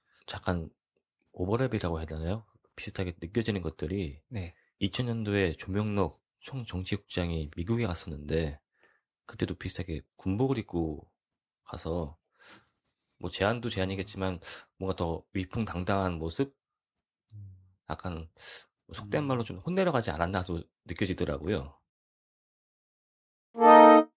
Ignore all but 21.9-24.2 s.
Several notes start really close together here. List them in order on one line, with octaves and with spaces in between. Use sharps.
A#3 A4 D#4 D#5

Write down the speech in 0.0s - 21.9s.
잠깐 오버랩이라고 해야 되나요? 비슷하게 느껴지는 것들이 네. 2000년도에 조명록 총 정치국장이 미국에 갔었는데 그때도 비슷하게 군복을 입고 가서 뭐 제안도 제안이겠지만 뭔가 더 위풍당당한 모습 약간 속된 음. 말로 좀 혼내려 가지 않았나도 느껴지더라고요.